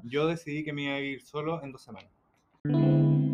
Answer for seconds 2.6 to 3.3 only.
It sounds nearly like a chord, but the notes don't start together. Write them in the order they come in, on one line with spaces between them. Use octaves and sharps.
D3 B3 E4 G#3 C4